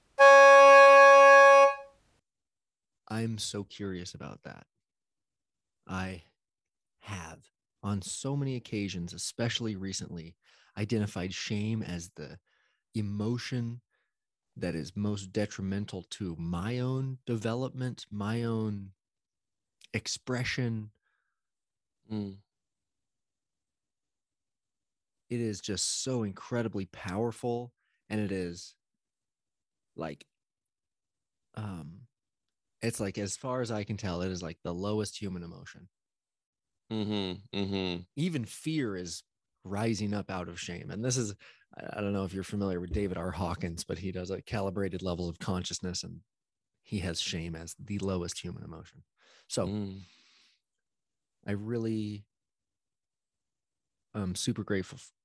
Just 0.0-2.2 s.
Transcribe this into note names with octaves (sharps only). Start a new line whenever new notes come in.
C#5 G#5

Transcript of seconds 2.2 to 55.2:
I'm so curious about that. I have on so many occasions, especially recently, identified shame as the emotion that is most detrimental to my own development, my own expression. Mm. It is just so incredibly powerful. And it is like, um, it's like as far as I can tell, it is like the lowest human emotion. Mm-hmm. Mm-hmm. Even fear is rising up out of shame. And this is, I don't know if you're familiar with David R. Hawkins, but he does a calibrated level of consciousness and he has shame as the lowest human emotion. So Mm. I really—I'm super grateful